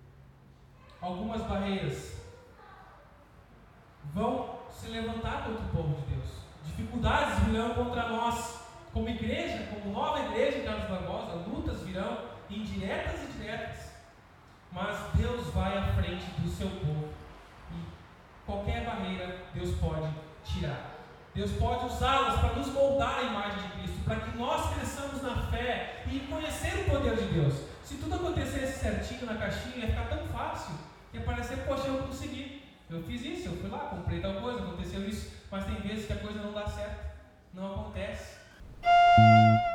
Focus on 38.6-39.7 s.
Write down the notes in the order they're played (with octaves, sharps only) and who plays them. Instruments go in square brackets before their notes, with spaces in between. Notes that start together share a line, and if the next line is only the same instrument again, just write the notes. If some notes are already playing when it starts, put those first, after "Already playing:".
[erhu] F5
[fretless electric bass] A2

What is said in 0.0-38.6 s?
Algumas barreiras vão se levantar contra o povo de Deus. Dificuldades virão contra nós, como igreja, como nova igreja em Carlos Barbosa, lutas virão, indiretas e diretas. Mas Deus vai à frente do seu povo. E qualquer barreira Deus pode tirar. Deus pode usá-las para nos moldar a imagem de Cristo, para que nós cresçamos na fé e conhecer o poder de Deus. Se tudo acontecesse certinho na caixinha, ia ficar tão fácil, ia parecer, poxa, eu consegui. Eu fiz isso, eu fui lá, comprei tal coisa, aconteceu isso, mas tem vezes que a coisa não dá certo, não acontece